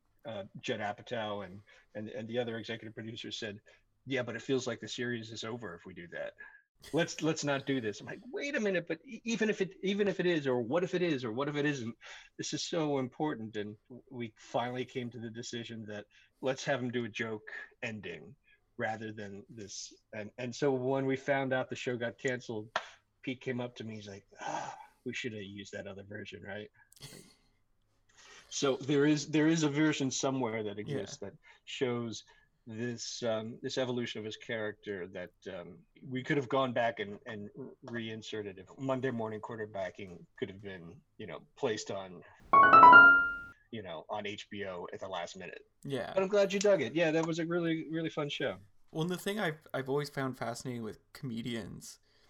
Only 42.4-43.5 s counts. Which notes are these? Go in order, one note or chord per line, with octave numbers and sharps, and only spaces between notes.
C#6
F#6
E6
B5
F6